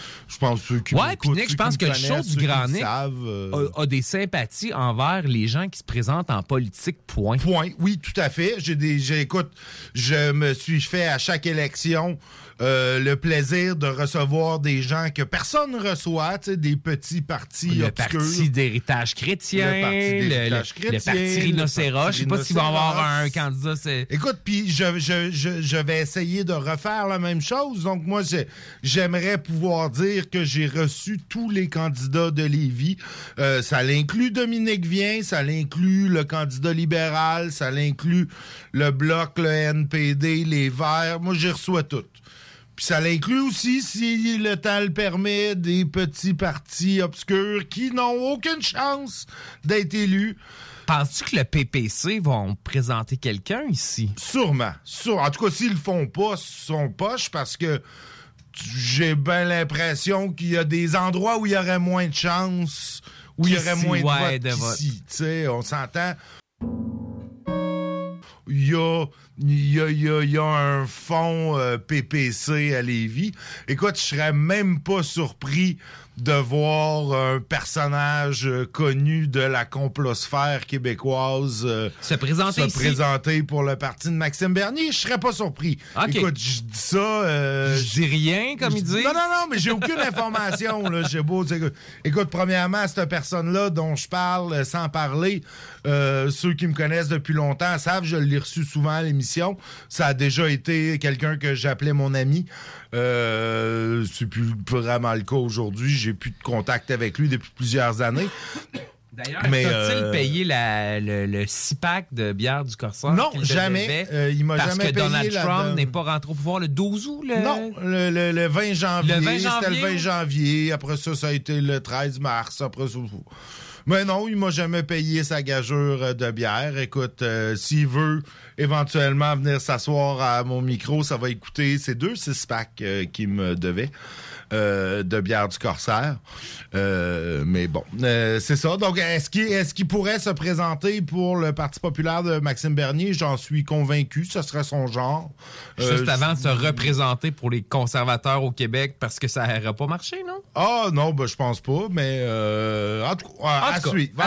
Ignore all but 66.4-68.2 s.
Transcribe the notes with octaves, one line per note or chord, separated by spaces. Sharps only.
F1 A2 A#3 C4
F3 D#4 C#5 D5